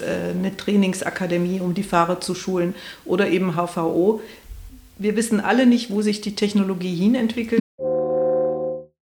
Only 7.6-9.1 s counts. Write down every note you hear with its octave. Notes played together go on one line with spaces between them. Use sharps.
D#2 F#4 C5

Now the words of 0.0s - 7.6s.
äh, eine Trainingsakademie, um die Fahrer zu schulen oder eben HVO. Wir wissen alle nicht, wo sich die Technologie hin entwickelt,